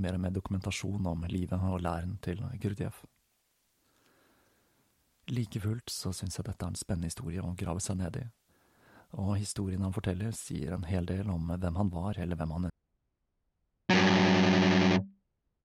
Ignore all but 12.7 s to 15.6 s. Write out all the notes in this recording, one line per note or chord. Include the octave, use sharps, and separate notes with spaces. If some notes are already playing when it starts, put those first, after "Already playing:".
G2 F#3